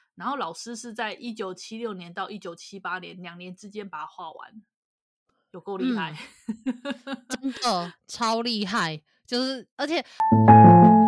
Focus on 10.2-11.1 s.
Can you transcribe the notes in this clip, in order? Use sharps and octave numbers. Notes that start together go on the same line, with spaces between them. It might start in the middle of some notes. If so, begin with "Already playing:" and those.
Already playing: A5
A2
A2 G#5
F3
A3